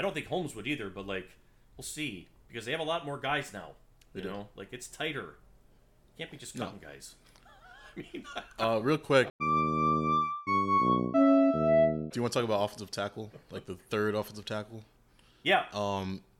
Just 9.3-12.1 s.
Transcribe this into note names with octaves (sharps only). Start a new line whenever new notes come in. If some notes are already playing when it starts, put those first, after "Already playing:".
D#2 D6
G2 C#6
B1
C#4 E5
D#2